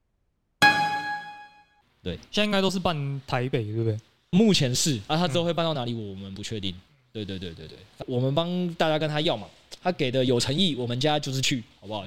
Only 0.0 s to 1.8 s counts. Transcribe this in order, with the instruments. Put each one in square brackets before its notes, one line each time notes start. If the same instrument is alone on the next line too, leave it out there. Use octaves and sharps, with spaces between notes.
[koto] G#5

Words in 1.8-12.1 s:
对，现在应该都是办台北，对不对？目前是啊，他之后会办到哪里，我们不确定。对对对对对，我们帮大家跟他要嘛，他给的有诚意，我们家就是去，好不好？